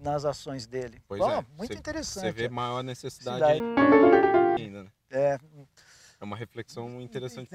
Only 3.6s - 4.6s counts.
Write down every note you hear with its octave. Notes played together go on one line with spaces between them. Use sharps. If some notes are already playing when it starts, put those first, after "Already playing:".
Already playing: A#3
C#4
D4
A4
F4
G4
G4
F4